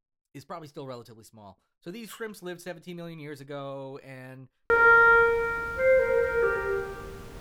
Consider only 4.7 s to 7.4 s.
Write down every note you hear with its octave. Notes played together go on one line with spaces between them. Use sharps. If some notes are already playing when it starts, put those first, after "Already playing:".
Already playing: A#4
C5
A#4
A#4
G4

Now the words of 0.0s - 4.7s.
is probably still relatively small. So these shrimps lived 17 million years ago, and